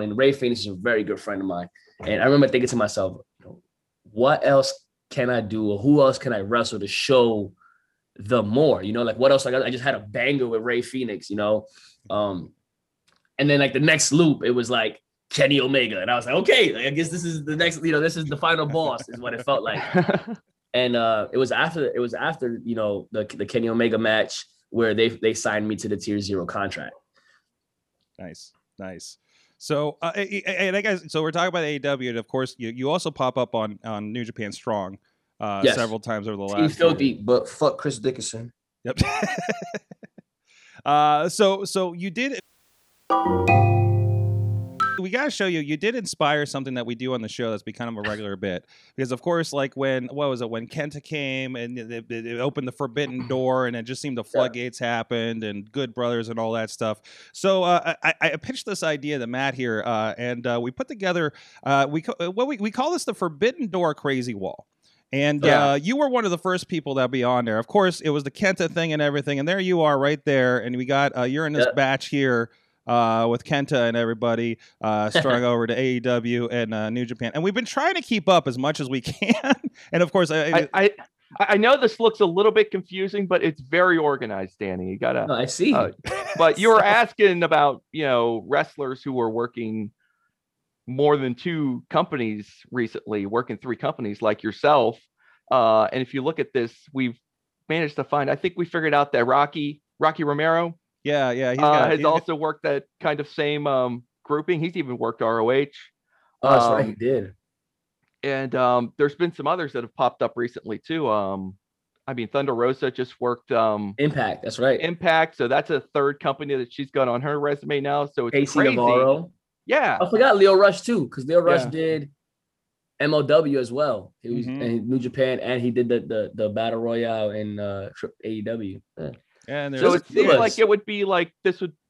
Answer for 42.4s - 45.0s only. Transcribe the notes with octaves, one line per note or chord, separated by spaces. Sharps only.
E4 C5 G5 B5 D6
F#2 F4 A#4
G#2 C3 F3 F5 G5 D#7
E6 G6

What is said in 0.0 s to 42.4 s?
And Rey Fenix is a very good friend of mine. And I remember thinking to myself, what else can I do, or who else can I wrestle to show the more? You know, like what else? Like I just had a banger with Rey Fenix. You know, um, and then like the next loop, it was like Kenny Omega, and I was like, okay, I guess this is the next. You know, this is the final boss, is what it felt like and uh, it was after it was after you know the the Kenny Omega match where they they signed me to the Tier Zero contract. Nice, nice. So, uh, a- a- and I guess so. We're talking about AEW, and of course, you, you also pop up on on New Japan Strong uh, Yes. several times over the Team last. filthy, but fuck Chris Dickinson. Yep. uh, so so you did.